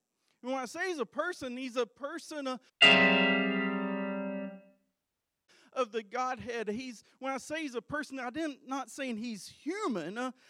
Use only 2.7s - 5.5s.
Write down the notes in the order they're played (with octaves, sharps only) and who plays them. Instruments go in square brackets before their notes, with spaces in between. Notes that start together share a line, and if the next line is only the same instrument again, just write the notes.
[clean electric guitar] F#3 G3 C4 G#4 E5 F5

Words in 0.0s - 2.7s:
When I say he's a person, he's a person